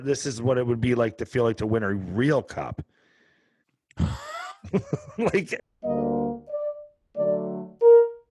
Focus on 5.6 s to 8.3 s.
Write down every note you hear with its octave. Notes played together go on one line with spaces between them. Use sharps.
D2 D3 G3 A#3 D#5
D5
D3 F#3 A3 D5
A#4